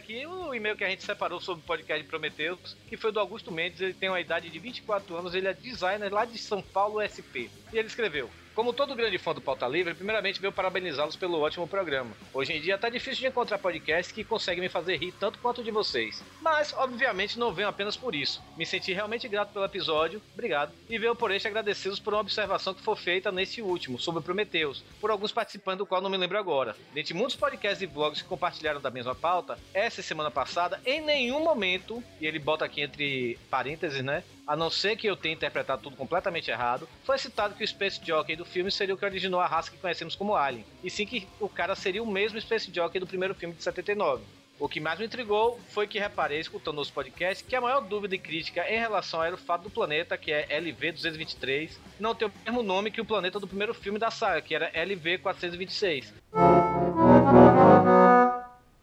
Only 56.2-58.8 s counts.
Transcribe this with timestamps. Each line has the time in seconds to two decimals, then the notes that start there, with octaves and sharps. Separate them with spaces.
56.35 D2 C#3 F3 A4
56.64 D2 C#3 F3
56.94 E2 B2 F#3 E4
57.08 D#4
57.23 E2 B2 F#3 C#4
57.33 A#3
57.43 B3
57.52 G#2 D#3 F#3 C4
57.61 A#3
57.67 B3
57.82 F#3 B3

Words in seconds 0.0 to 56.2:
Que o e-mail que a gente separou sobre o podcast de Prometheus, que foi do Augusto Mendes, ele tem uma idade de 24 anos, ele é designer lá de São Paulo, SP. E ele escreveu: Como todo grande fã do Pauta Livre, primeiramente veio parabenizá-los pelo ótimo programa. Hoje em dia tá difícil de encontrar podcasts que conseguem me fazer rir tanto quanto de vocês. Mas, obviamente, não venho apenas por isso. Me senti realmente grato pelo episódio, obrigado, e veio por este agradecê-los por uma observação que foi feita nesse último, sobre Prometheus, por alguns participantes do qual não me lembro agora. Dentre muitos podcasts e vlogs que compartilharam da mesma pauta, essa semana passada, em nenhum momento, e ele bota aqui entre parênteses, né? A não ser que eu tenha interpretado tudo completamente errado, foi citado que o Space Jockey do filme seria o que originou a raça que conhecemos como Alien, e sim que o cara seria o mesmo Space Jockey do primeiro filme de 79. O que mais me intrigou foi que reparei, escutando nos podcasts, que a maior dúvida e crítica em relação era o fato do planeta, que é LV-223, não ter o mesmo nome que o planeta do primeiro filme da saga, que era LV-426.